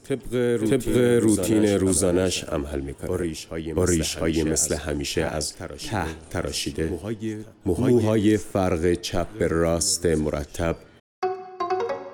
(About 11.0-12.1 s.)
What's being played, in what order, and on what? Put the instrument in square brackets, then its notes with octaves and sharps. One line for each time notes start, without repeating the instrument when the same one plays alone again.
[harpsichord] F#4
F4
F#4
A#4
C#4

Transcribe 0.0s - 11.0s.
طبق روتین روزانش عمل می‌کنه با ریش های مثل همیشه از ته تراشیده. موهای فرق چپ به راست مرتب